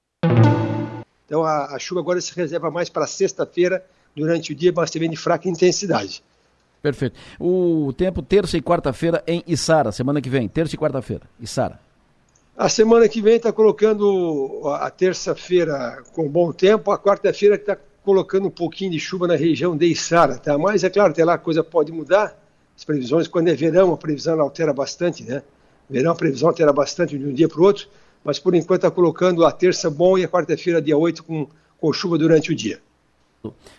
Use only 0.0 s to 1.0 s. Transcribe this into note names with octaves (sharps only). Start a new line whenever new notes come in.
E3
A#2
A2
D4